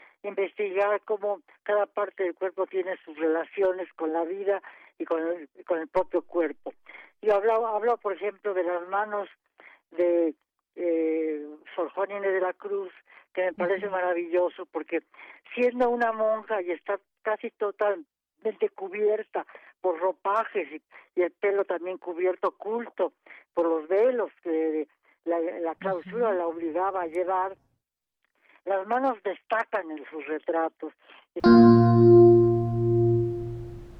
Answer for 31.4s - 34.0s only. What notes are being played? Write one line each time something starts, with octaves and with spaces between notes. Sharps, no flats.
A#2 F4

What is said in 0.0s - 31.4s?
investigar cómo cada parte del cuerpo tiene sus relaciones con la vida y con el, con el propio cuerpo. Yo hablo, hablo, por ejemplo, de las manos de eh, Sor Juana de la Cruz, que me parece maravilloso, porque siendo una monja y está casi totalmente cubierta por ropajes y, el pelo también cubierto oculto por los velos que la, la clausura la obligaba a llevar. Las manos destacan en sus retratos,